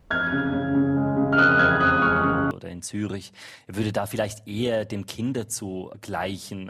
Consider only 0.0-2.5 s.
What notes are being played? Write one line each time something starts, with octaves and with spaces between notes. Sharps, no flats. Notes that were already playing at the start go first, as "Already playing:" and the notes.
F2 F6 G#6
C#3
C#3
C#3
G#3
C#3
F6
F2 D#6 F#6
F2 F6 G#6
F2 D#6 F#6
G#3 C#6 F6
C#3